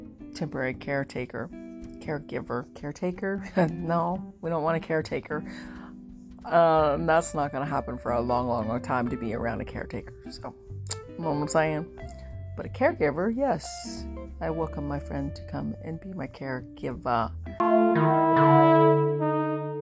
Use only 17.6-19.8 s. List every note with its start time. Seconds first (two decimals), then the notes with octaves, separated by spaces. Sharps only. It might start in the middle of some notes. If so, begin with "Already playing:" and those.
Already playing: A3 F4
17.95 D#3 E4
18.36 D3
19.20 D#4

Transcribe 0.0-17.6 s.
temporary caretaker caregiver, caretaker. no, we don't want a caretaker. Um, that's not going to happen for a long, long, long time to be around a caretaker. So, you know what I'm saying? But a caregiver, yes, I welcome my friend to come and be my caregiver